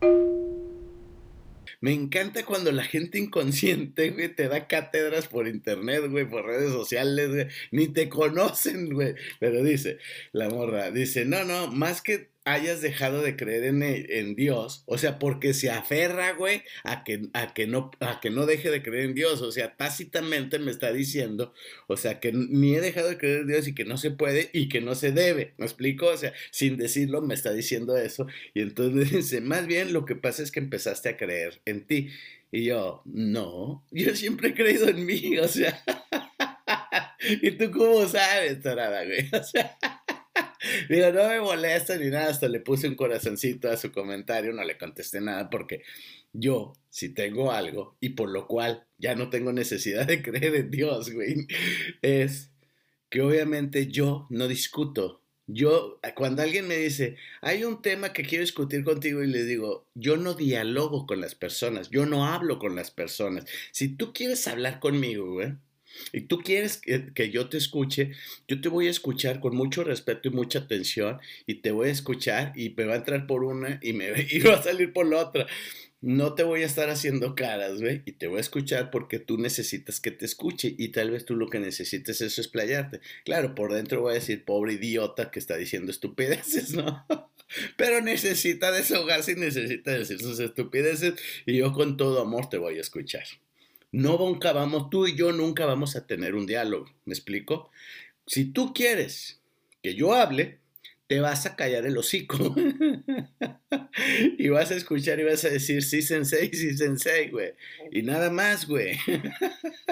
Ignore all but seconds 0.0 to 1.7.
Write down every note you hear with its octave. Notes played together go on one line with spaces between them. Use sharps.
F4 D#5